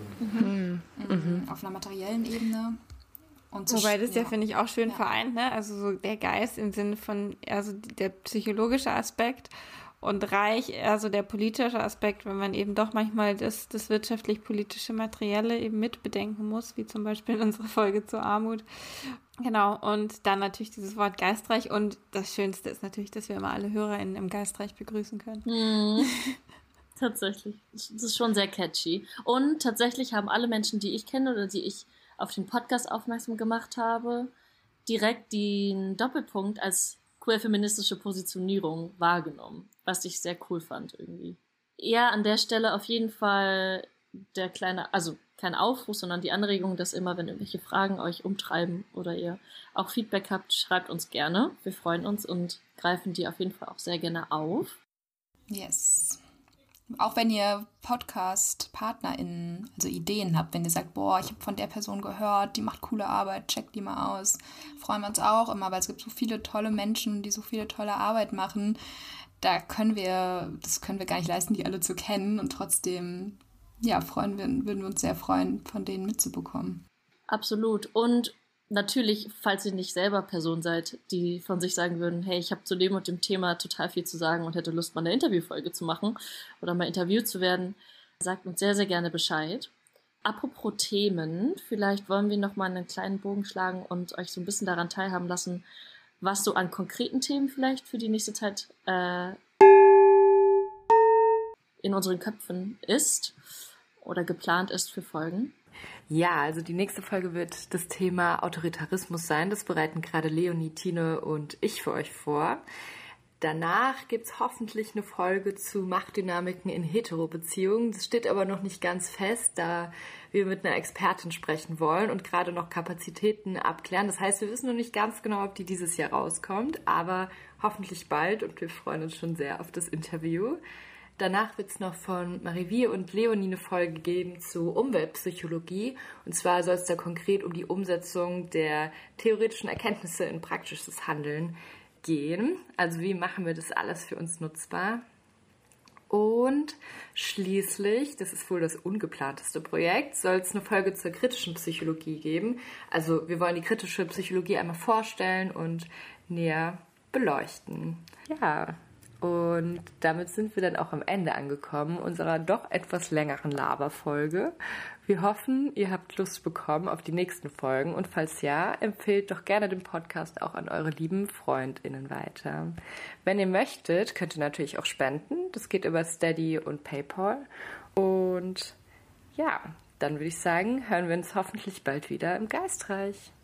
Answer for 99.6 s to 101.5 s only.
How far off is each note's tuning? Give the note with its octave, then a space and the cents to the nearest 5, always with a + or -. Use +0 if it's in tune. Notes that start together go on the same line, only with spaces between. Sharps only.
G4 +5 A5 -35
A4 +5 A#5 -30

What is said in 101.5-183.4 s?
in unseren Köpfen ist oder geplant ist für Folgen. Ja, also die nächste Folge wird das Thema Autoritarismus sein. Das bereiten gerade Leonie, Tine und ich für euch vor. Danach gibt's hoffentlich eine Folge zu Machtdynamiken in Hetero-Beziehungen. Das steht aber noch nicht ganz fest, da wir mit einer Expertin sprechen wollen und gerade noch Kapazitäten abklären. Das heißt, wir wissen noch nicht ganz genau, ob die dieses Jahr rauskommt, aber hoffentlich bald und wir freuen uns schon sehr auf das Interview. Danach wird es noch von Marivier und Leonie eine Folge geben zu Umweltpsychologie. Und zwar soll es da konkret um die Umsetzung der theoretischen Erkenntnisse in praktisches Handeln gehen. Also wie machen wir das alles für uns nutzbar? Und schließlich, das ist wohl das ungeplanteste Projekt, soll es eine Folge zur kritischen Psychologie geben. Also wir wollen die kritische Psychologie einmal vorstellen und näher beleuchten. Ja, und damit sind wir dann auch am Ende angekommen unserer doch etwas längeren Laberfolge. Wir hoffen, ihr habt Lust bekommen auf die nächsten Folgen und falls ja, empfehlt doch gerne den Podcast auch an eure lieben Freundinnen weiter. Wenn ihr möchtet, könnt ihr natürlich auch spenden. Das geht über Steady und PayPal. Und ja, dann würde ich sagen, hören wir uns hoffentlich bald wieder im Geistreich.